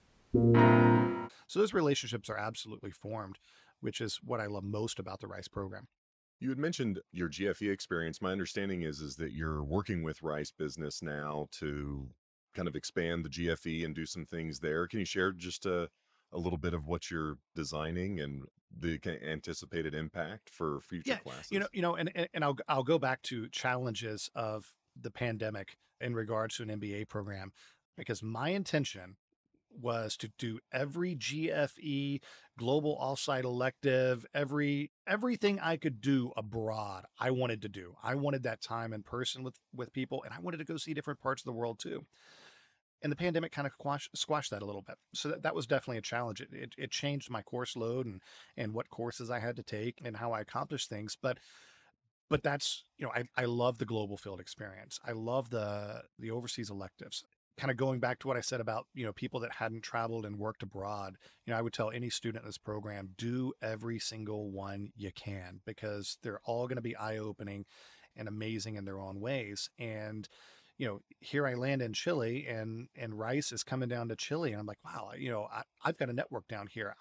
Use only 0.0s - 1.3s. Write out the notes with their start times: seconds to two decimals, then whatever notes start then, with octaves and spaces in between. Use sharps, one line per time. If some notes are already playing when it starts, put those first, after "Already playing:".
0.34 A#2
0.54 G2 C3 A#5